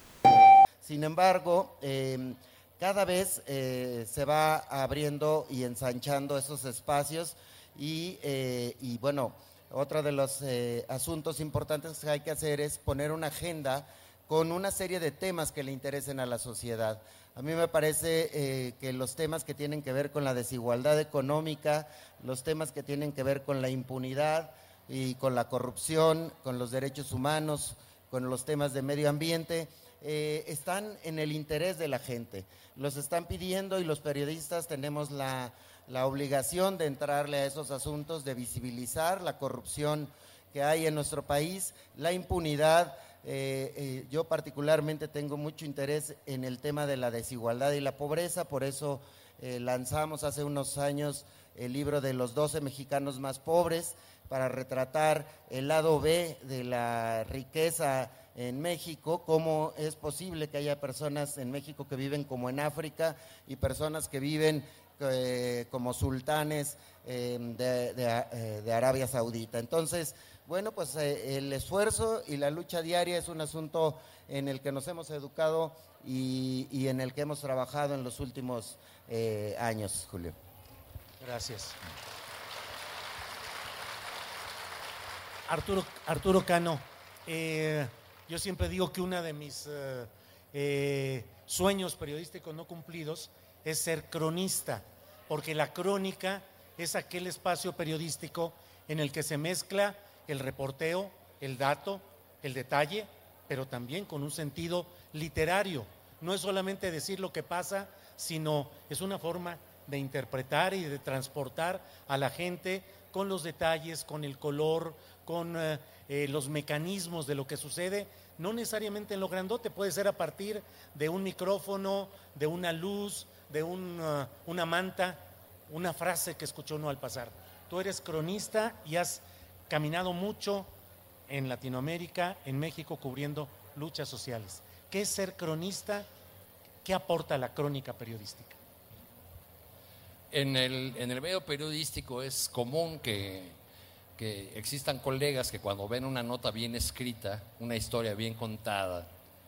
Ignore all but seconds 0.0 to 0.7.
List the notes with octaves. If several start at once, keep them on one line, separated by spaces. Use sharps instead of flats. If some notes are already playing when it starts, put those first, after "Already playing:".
G5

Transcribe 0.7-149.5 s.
sin embargo, eh, cada vez eh, se va abriendo y ensanchando esos espacios y, eh, y bueno, otro de los eh, asuntos importantes que hay que hacer es poner una agenda con una serie de temas que le interesen a la sociedad. A mí me parece eh, que los temas que tienen que ver con la desigualdad económica, los temas que tienen que ver con la impunidad y con la corrupción, con los derechos humanos, con los temas de medio ambiente, eh, están en el interés de la gente. Los están pidiendo y los periodistas tenemos la, la obligación de entrarle a esos asuntos, de visibilizar la corrupción que hay en nuestro país, la impunidad. Eh, eh, yo particularmente tengo mucho interés en el tema de la desigualdad y la pobreza, por eso eh, lanzamos hace unos años el libro de los 12 mexicanos más pobres para retratar el lado B de la riqueza en México, cómo es posible que haya personas en México que viven como en África y personas que viven como sultanes de, de, eh, de Arabia Saudita. Entonces, bueno, pues eh, el esfuerzo y la lucha diaria es un asunto en el que nos hemos educado y, en el que hemos trabajado en los últimos eh, años, Julio. Gracias. Arturo, Arturo Cano, yo siempre digo que uno de mis sueños periodísticos no cumplidos es ser cronista, porque la crónica es aquel espacio periodístico en el que se mezcla el reporteo, el dato, el detalle, pero también con un sentido literario. No es solamente decir lo que pasa, sino es una forma de interpretar y de transportar a la gente con los detalles, con el color, con eh, eh, los mecanismos de lo que sucede, no necesariamente en lo grandote, puede ser a partir de un micrófono, de una luz, de uh, una manta, una frase que escuchó uno al pasar. Tú eres cronista y has caminado mucho en Latinoamérica, en México, cubriendo luchas sociales. ¿Qué es ser cronista? ¿Qué aporta la crónica periodística? En el, en el medio periodístico es común que, que existan colegas que cuando ven una nota bien escrita, una historia bien contada,